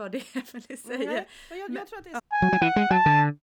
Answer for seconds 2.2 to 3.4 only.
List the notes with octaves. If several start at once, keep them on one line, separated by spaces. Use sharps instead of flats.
G#5
F#3
F#3
E3 F#5
G#3
F#3 A5
D3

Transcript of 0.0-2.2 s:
vara det Emily säger. Nej, men jag, Men- jag tror att det är ja.